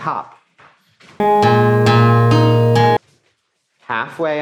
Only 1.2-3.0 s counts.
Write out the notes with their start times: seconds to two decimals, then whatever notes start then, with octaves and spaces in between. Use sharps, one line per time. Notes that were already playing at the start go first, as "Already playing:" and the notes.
Already playing: G#3
1.42 A#2
1.86 A#2
2.31 D#4
2.75 G#3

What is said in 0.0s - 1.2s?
hop.